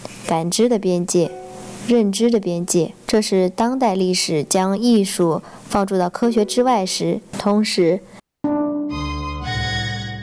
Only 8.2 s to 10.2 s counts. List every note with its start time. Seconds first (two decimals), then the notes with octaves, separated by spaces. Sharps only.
8.44 D4
8.91 D2 C6 D#6
9.43 C2 A2 F#5 G#6 A#6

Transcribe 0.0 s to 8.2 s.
感知的边界、认知的边界。这是当代历史将艺术放逐到科学之外时，同时